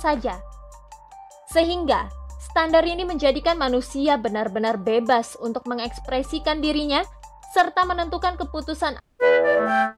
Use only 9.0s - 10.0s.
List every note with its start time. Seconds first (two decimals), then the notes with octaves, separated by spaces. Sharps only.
9.21 E2 B4
9.43 D5
9.55 A3
9.66 G5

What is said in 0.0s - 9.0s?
saja. Sehingga, standar ini menjadikan manusia benar-benar bebas untuk mengekspresikan dirinya serta menentukan keputusan